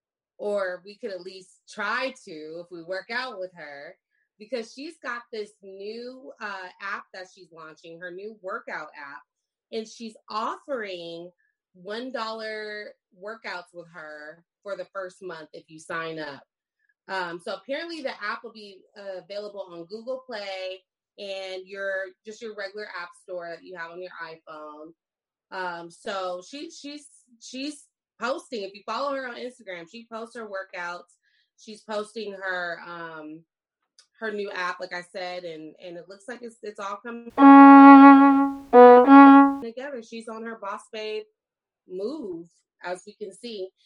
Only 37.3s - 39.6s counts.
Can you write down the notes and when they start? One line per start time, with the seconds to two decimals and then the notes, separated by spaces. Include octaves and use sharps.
37.40 C#4
38.74 B3
39.07 C#4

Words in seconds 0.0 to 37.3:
or we could at least try to if we work out with her, because she's got this new uh, app that she's launching, her new workout app, and she's offering one dollar workouts with her for the first month if you sign up. Um, so apparently the app will be uh, available on Google Play and your just your regular app store that you have on your iPhone. Um, so she she's she's posting. If you follow her on Instagram, she posts her workouts. She's posting her um her new app, like I said, and and it looks like it's it's all coming